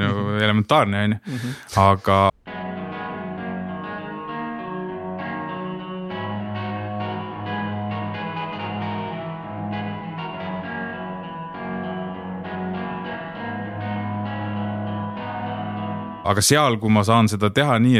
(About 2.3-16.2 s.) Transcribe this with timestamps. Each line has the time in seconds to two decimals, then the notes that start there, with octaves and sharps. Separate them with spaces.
2.47 F#2 G#3 B3
2.77 D#3
2.92 G#3 B3
3.08 F#2
3.38 F#2 A#3
3.69 D#3
3.84 G#3
3.98 D#3
4.28 D#3 A#3
4.59 F#3
4.89 F#2
5.19 D#3 A#3 C#4
5.49 F#3
5.80 F#3
6.10 G#2 C#4 E4
6.40 G#2
6.55 D#4 F#4
6.70 G#2
7.00 E3 F#4 A#4
7.31 G#2
7.46 G#4 B4
7.61 G#2
7.91 E3 A#4 C#5
8.14 G#4 B4
8.21 E3
8.36 G#4 B4
8.52 G#2 G#4
8.59 F#4 A#4
8.81 E3 F#4 A#4
9.12 E3
9.43 G#2
9.72 E3 G#4 B4
10.03 E3
10.18 F#4 A#4
10.33 F#2
10.40 E4 G#4
10.63 F#2 A#3 C#4
10.93 E3
11.24 E3
11.54 F#2 A#3
11.84 E3
12.14 F#2
12.44 F#2 G#3 B3
12.74 E3 A#3
13.05 E3 A#3 C#4
13.35 G#2 A#3
13.65 G#2
13.81 B3 D#4
13.95 E3
14.25 G#2 C#4 E4
14.56 E3
14.87 E3
15.17 G#2 B3 D#4
15.46 E3
15.77 E3